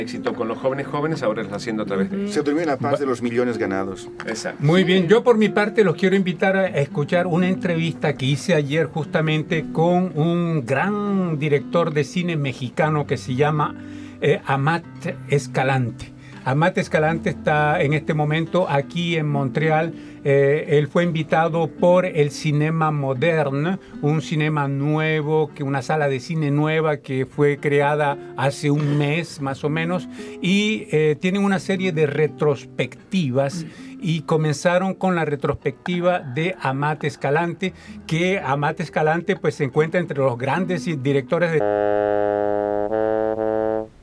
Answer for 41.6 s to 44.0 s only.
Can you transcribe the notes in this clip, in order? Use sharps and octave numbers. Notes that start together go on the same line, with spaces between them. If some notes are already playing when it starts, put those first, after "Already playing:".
Already playing: G#2
A2
A2